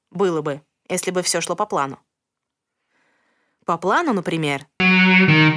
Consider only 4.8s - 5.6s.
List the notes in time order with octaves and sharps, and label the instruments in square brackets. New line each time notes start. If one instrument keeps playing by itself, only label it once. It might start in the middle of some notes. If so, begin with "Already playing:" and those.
Already playing: [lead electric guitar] F#3
D#3